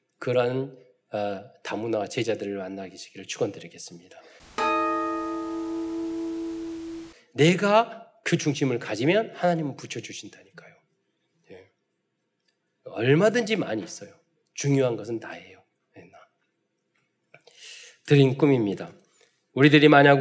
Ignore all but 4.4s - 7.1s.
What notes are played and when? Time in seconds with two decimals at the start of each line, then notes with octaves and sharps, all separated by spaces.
4.58 E4 A4 D#5 G#5